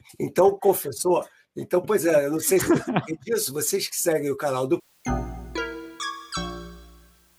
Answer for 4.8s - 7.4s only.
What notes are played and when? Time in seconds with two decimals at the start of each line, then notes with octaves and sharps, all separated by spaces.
5.05 A#1 C3 B3 C7
5.55 E4 A#4
6.00 C#6 D6 G#6
6.32 A#1 C#6 E6 G6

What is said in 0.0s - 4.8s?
então confessou. Então, pois é, eu não sei se você disso, vocês que seguem o canal do